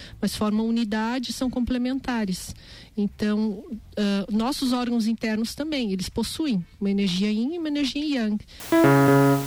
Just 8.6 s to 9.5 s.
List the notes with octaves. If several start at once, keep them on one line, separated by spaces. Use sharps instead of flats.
E4
C#3
C#3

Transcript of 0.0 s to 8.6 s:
mas formam unidade, são complementares. Então, uh, nossos órgãos internos também, eles possuem uma energia Yin e uma energia Yang.